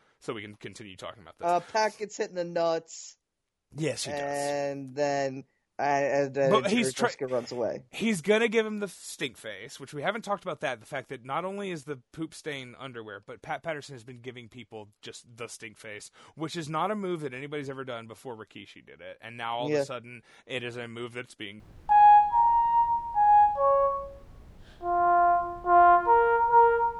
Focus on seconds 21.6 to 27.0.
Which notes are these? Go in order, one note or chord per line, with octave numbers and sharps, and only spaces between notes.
G#5
A#5
G#5
C#5
F4
F4
A#4
A#4